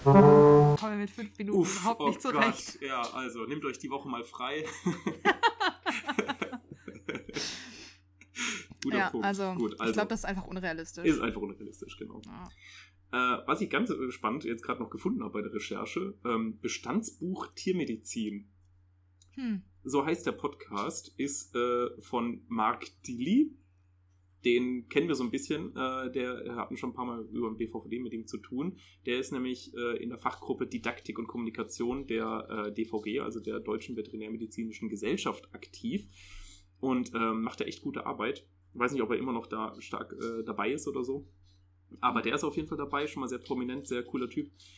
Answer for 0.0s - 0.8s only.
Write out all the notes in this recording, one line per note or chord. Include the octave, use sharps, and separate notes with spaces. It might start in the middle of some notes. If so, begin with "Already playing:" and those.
C#3
G3
D3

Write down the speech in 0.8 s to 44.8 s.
kommen wir mit fünf Minuten Uff, überhaupt oh nicht zurecht. Gott. Ja, also nehmt euch die Woche mal frei. Guter ja, Punkt. also, Gut, ich also glaube, das ist einfach unrealistisch. ist einfach unrealistisch, genau. ja. Äh, was ich ganz äh, spannend jetzt gerade noch gefunden habe bei der Recherche, ähm, Bestandsbuch Tiermedizin. hm. So heißt der Podcast, ist äh, von Mark Dilly. den kennen wir so ein bisschen. Äh, der wir hatten schon ein paar Mal über ein BVVD mit ihm zu tun. Der ist nämlich äh, in der Fachgruppe Didaktik und Kommunikation der äh, DVG, also der Deutschen Veterinärmedizinischen Gesellschaft, aktiv und ähm, macht da echt gute Arbeit. weiß nicht, ob er immer noch da stark äh, dabei ist oder so. Aber der ist auf jeden Fall dabei, schon mal sehr prominent, sehr cooler Typ.